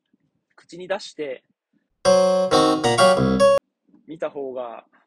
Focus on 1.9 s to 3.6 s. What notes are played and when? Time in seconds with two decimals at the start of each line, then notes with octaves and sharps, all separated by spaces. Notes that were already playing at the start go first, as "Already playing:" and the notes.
2.05 F#3 C5
2.51 D#3 C4 F#4
2.84 A#2 F#5 A#5
2.98 F#3 G4 F5 C#6
3.17 C2
3.40 C#5